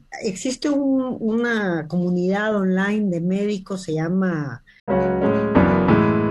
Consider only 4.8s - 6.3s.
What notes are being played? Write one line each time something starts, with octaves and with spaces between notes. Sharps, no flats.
C#2 C#3 F#3 C#4 F#4
A2 G#3 C#4
F#1 F#2 E3 B3 D4
A2 E3 G#3